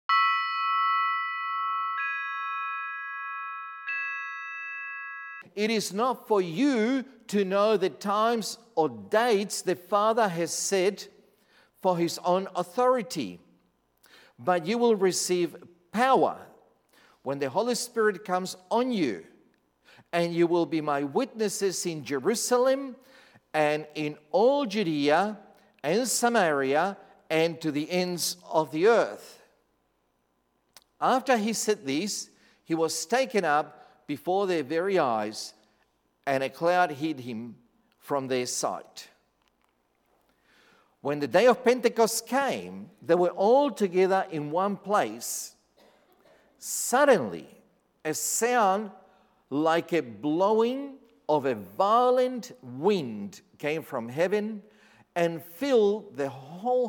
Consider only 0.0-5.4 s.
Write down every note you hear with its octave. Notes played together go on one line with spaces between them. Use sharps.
C#6 E6 B6
G#6 B6 D#7
G#6 B6 E7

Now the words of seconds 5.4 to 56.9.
It is not for you to know the times or dates the Father has set for his own authority, but you will receive power when the Holy Spirit comes on you, and you will be my witnesses in Jerusalem and in all Judea and Samaria and to the ends of the earth. After he said this, he was taken up before their very eyes, and a cloud hid him from their sight. When the day of Pentecost came, they were all together in one place. Suddenly, a sound like a blowing of a violent wind came from heaven and filled the whole